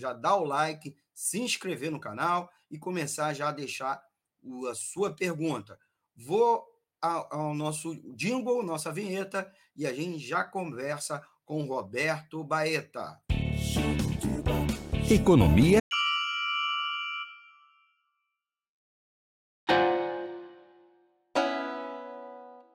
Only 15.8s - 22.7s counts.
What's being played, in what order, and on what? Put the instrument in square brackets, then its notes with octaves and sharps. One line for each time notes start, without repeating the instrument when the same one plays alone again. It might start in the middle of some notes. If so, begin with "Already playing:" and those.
[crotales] D6 E6 F6 D7 F7 F#7
[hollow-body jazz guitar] F4 C5 D5 F#5 G#5 A#5
[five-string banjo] B3 C#4 E4 F#5